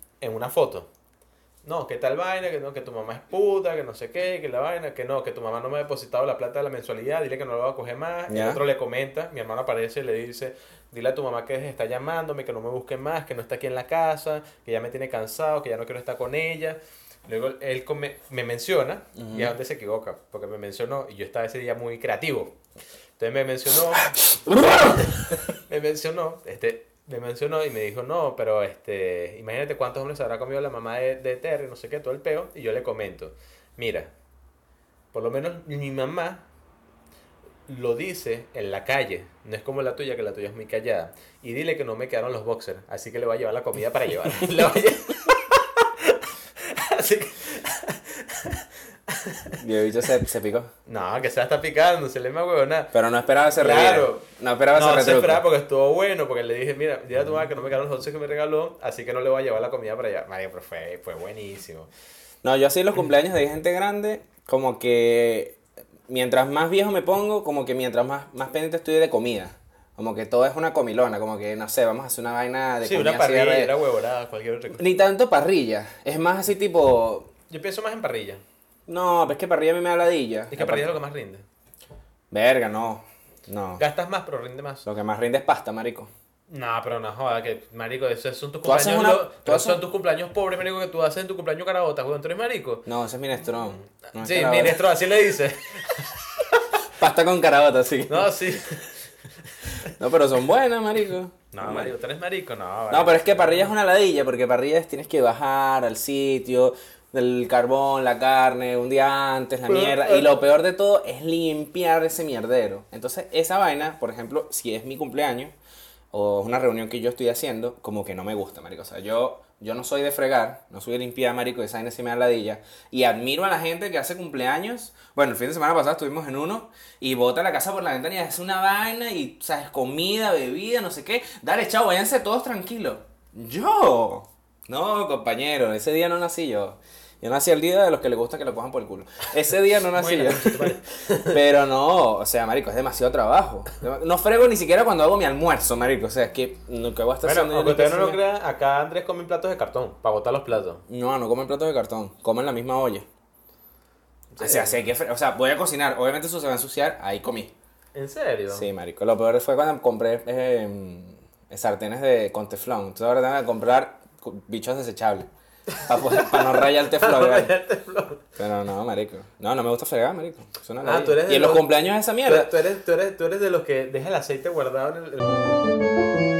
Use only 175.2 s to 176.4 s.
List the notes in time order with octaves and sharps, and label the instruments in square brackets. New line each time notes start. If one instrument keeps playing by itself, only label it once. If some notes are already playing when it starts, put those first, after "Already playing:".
Already playing: [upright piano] B2 [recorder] D5
[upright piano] C4
D4
A3
[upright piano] A3 [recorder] C#5
[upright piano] F4
E3